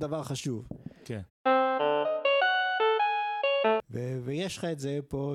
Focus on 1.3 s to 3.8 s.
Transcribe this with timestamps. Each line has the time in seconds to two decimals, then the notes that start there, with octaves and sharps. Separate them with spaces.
1.46 C4
1.79 D3
2.05 D#5
2.25 C#5
2.41 F#5
2.80 A4
2.99 G#5
3.43 C#5
3.64 A3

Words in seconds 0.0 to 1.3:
דבר חשוב. כן.